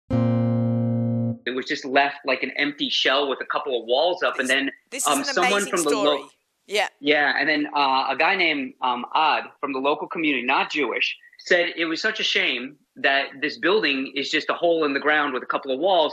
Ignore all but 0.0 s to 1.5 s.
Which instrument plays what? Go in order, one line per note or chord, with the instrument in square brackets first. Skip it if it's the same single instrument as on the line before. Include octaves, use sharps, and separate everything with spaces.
[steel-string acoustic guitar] A#2 C4